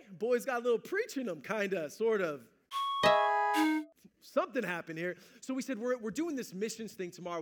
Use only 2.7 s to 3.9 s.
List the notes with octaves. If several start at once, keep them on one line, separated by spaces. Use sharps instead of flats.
C#6
G#4 D#5 E5 G#5 B5
D#4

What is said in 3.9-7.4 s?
something happened here. So we said, we're, we're doing this missions thing tomorrow.